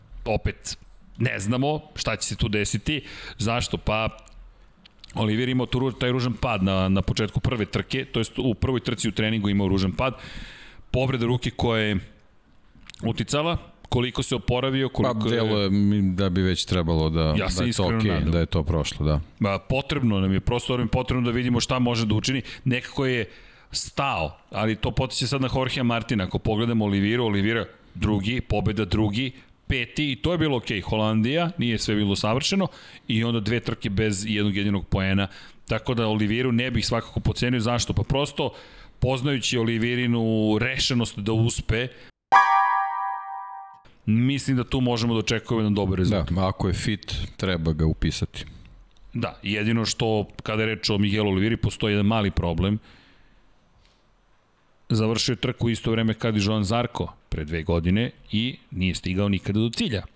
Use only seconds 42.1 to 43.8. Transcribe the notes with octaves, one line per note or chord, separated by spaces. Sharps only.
G5 A#5 B5 C#6 D6 G#6